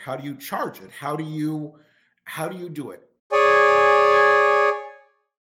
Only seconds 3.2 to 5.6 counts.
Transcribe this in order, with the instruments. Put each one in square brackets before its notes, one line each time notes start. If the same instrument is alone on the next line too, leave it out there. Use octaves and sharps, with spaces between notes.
[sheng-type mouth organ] G#4 C#5 D5 G#5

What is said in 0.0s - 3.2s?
How do you charge it? How do you how do you do it?